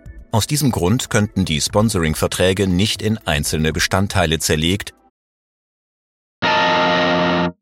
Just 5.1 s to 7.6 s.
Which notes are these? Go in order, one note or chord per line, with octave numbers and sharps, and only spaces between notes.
F2 A#4 D#5 A5